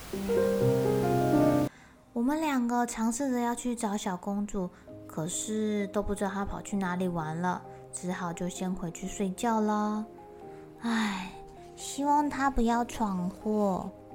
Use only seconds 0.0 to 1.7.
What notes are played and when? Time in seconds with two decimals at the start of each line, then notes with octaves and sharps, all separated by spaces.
0.13 G3
0.29 A#4
0.37 G3 C5
0.61 C3 A#4
0.85 G3 G#4
1.03 F4
1.09 C3
1.21 D#4
1.32 D#3 D4
1.40 D#4
1.50 D#4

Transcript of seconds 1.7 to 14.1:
我们两个尝试着要去找小公主，可是都不知道她跑去哪里玩了，只好就先回去睡觉了。唉，希望他不要闯祸。